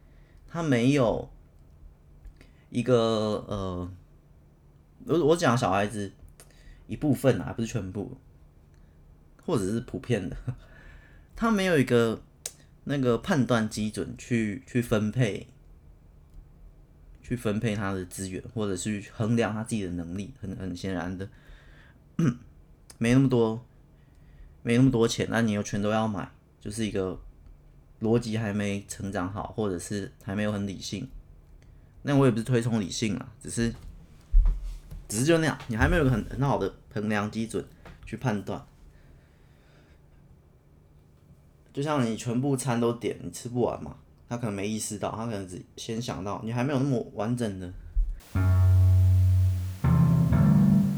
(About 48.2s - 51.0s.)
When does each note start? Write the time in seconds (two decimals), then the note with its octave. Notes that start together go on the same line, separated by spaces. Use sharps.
48.35 F#2
49.84 E2 C3 F3
50.32 A1 D3 G3